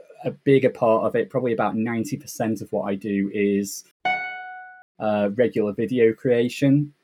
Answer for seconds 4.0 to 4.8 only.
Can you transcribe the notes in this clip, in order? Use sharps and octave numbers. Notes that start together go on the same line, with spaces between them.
F#5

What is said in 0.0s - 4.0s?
a bigger part of it. Probably about ninety percent of what I do is